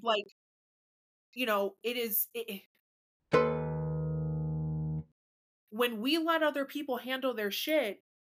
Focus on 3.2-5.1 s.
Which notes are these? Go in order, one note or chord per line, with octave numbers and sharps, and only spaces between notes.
D#2 A4 B4 C6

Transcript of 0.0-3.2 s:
Like you know, it is it,